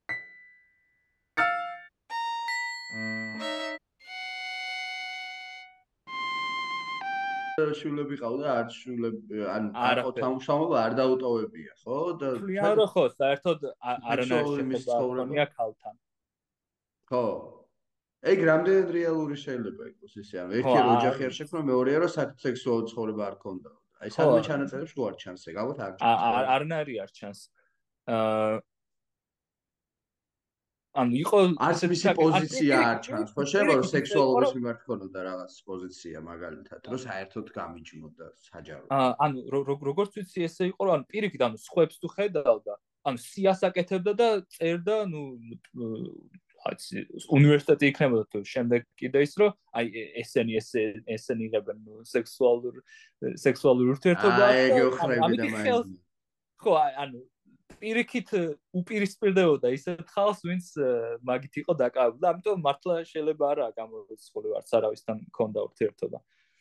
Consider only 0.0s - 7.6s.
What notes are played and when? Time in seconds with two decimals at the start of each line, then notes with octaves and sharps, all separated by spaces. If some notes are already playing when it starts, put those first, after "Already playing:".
0.09 B6
1.37 F5 E6 F6 A6 C#7
2.10 A#5
2.48 B6
2.91 A2
3.38 D#4 C#5 E5
4.06 F#5 C7
6.11 C6
7.03 G5